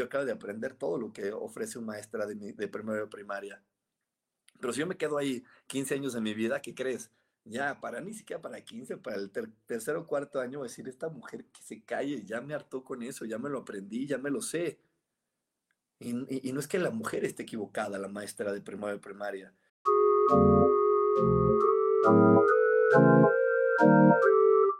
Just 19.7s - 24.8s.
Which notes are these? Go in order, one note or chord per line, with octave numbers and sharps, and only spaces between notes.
F#4 G#4
F2 D3 G3 A#3 F#4 G#4
D2 C3 F3
G4 A4
A2 F#3 A3 C4 E4 G#4 A#4
A4 B4
C#3 E3 A3 C#4 F4 A#4 C5
D#3 G3 A#3 D#4 A#4 C5
G4 A4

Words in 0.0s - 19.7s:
acabo de aprender todo lo que ofrece un maestra de, de primaria. Pero si yo me quedo ahí 15 años de mi vida, ¿qué crees? Ya, para ni siquiera para 15, para el tercer o cuarto año, voy a decir, esta mujer que se calle, ya me hartó con eso, ya me lo aprendí, ya me lo sé. Y, no es que la mujer esté equivocada, la maestra de primaria primaria,